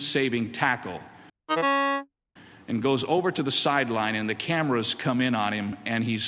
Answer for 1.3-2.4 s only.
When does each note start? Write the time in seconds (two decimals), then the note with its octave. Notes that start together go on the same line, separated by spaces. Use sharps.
1.50 D#4
1.56 E3
1.62 C#4